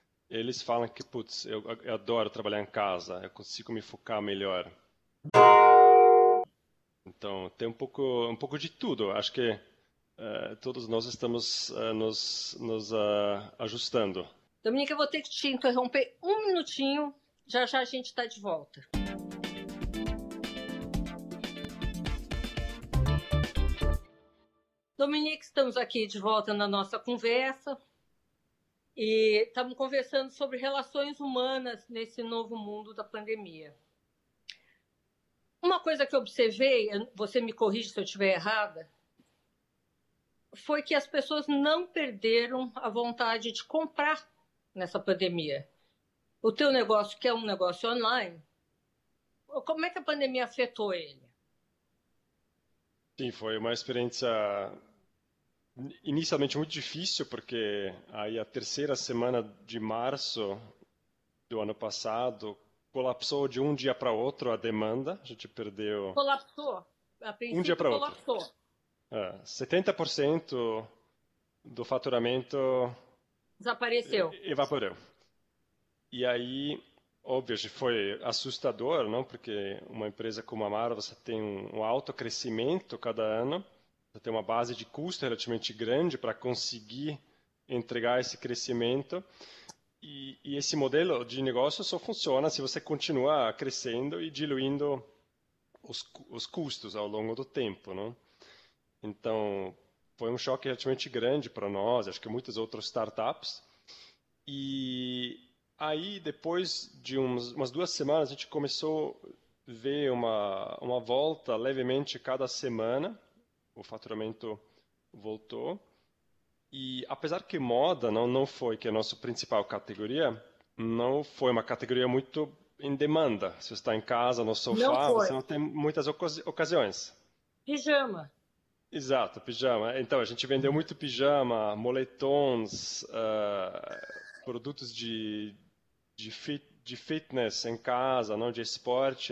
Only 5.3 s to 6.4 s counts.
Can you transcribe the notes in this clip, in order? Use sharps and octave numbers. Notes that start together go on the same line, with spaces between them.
G#3 F#4 A#4